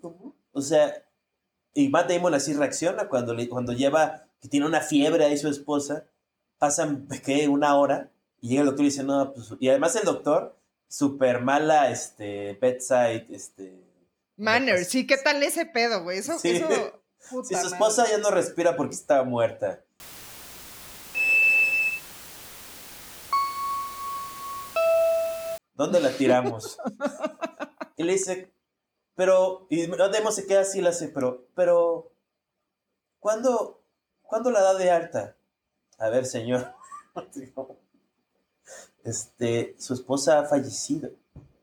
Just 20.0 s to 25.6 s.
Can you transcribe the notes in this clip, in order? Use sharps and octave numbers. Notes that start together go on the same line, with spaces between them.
E7
C#6
E5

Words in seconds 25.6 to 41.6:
¿dónde la tiramos? y le dice, pero, y Demo se queda así, le hace, pero, pero, ¿cuándo, ¿cuándo la da de alta? A ver, señor. Este, su esposa ha fallecido.